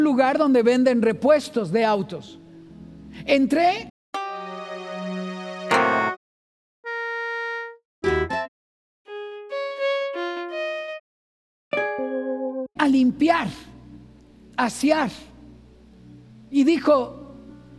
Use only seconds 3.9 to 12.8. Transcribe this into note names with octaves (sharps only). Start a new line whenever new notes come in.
F#3 G4 D#5
A2 C3 D#3 A#3 C4 F#4
A#4
D#2 E4 F#4 G4
C4 E5 A5
G#4
C#5
C#5
F4
D#5
G#4 D5
C4